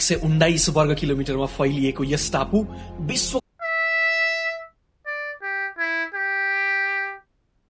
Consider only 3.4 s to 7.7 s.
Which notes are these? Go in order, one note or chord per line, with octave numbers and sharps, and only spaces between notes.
E5
D5
G4
E4
G4